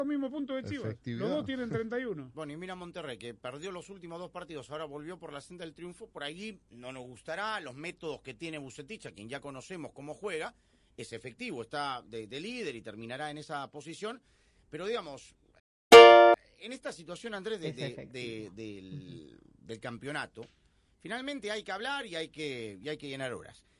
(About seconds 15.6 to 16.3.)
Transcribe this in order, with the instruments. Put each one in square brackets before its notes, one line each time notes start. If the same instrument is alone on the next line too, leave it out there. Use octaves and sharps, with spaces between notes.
[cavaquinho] F4 A#4 D5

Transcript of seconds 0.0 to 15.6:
los mismos puntos de Chivas. Los dos tienen 31. Bueno, y mira Monterrey, que perdió los últimos dos partidos, ahora volvió por la senda del triunfo. Por allí no nos gustará los métodos que tiene Bucetich, a quien ya conocemos cómo juega. Es efectivo, está de, de líder y terminará en esa posición. Pero digamos,